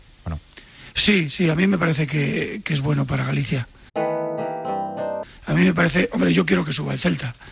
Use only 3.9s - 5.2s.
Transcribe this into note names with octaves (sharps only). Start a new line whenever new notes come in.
D#3 E3 A3 B3
E3 A#3 G4
G2 C4
D4 D#4 C5